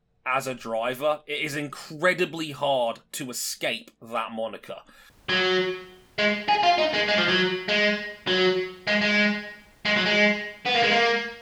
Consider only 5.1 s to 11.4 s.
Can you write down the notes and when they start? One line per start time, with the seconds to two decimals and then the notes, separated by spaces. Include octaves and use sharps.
5.29 F#3
6.19 G#3
6.49 G#4
6.64 F4
6.78 D#4
6.94 G#3
7.08 G#3
7.18 F3
7.28 F#3
7.68 G#3
8.27 F#3
8.87 G#3
9.01 G#3
9.85 G#3
9.97 F#3
10.06 G#3
10.65 B3
10.74 A#3
10.83 G#3
10.91 A#3